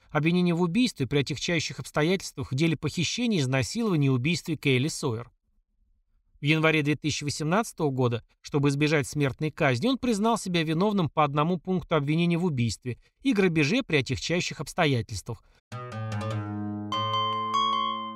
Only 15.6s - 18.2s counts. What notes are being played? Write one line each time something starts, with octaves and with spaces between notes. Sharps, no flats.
B2
A2
G#2
A2
G#2
A2 C6
C6
C6
C#6
C6